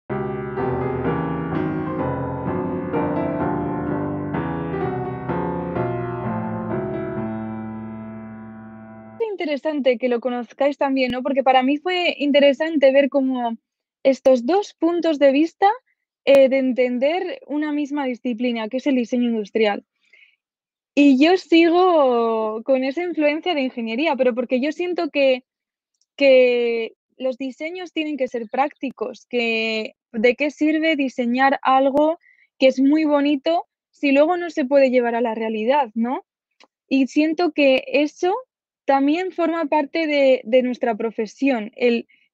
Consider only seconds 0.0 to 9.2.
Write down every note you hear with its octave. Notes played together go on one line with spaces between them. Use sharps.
C#2 B2 G4
F1 E2 B2 G4
G#4
D#2 C#3 E3 A#4
G#1 F#2 D#3
C5
F1 F2 C#3 B4
G#1 F#2 D3 F3
G1 F2 D3 F3 A#4
E4
E1 D#2 D3 F3 F4
G1 G2 D3
E2 C#3 E3
G4
C2 B2 F#4
F#4
E2 C#3 F3
B1 B2 F4
A#1 A2 F3
C#2 B2 E4
E4
A2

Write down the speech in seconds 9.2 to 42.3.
era interesante que lo conozcáis también, ¿no? Porque para mí fue interesante ver cómo estos dos puntos de vista eh, de entender una misma disciplina, que es el diseño industrial. Y yo sigo con esa influencia de ingeniería, pero porque yo siento que, que los diseños tienen que ser prácticos, que de qué sirve diseñar algo que es muy bonito si luego no se puede llevar a la realidad, ¿no? Y siento que eso también forma parte de, nuestra profesión, el,